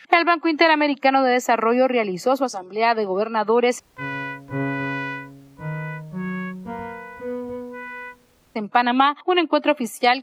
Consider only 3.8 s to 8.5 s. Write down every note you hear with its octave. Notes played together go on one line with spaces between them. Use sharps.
C#3 B4
C#3 B4
D#3 B4
F#3 C#5
A#3 B4
B3
B4